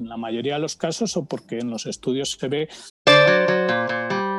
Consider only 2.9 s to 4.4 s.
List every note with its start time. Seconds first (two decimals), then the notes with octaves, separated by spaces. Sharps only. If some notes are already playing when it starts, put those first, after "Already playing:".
3.07 D3 C5 D5
3.27 F#3
3.48 F#3
3.69 A#2
3.89 A#2
4.10 G3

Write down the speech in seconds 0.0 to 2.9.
en la mayoría de los casos o porque en los estudios se ve